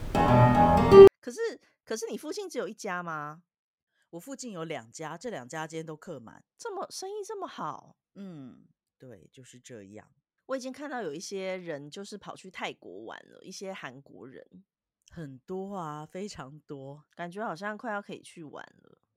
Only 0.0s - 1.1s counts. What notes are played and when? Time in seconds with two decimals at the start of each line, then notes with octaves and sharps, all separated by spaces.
0.15 E2
0.28 B2
0.55 E2
0.77 A#3
0.91 G4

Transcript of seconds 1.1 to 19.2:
可是可是你附近只有一家吗？我附近有两家，这两家今天都客满，这么生意这么好？嗯，对，就是这样。我已经看到有一些人就是跑去泰国玩了，一些韩国人很多啊，非常多，感觉好像快要可以去玩了。